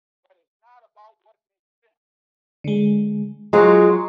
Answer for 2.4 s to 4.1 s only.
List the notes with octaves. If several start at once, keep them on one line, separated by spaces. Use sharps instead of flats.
D3 G#3
F#3 G#3 F4 A#5 C6 C#6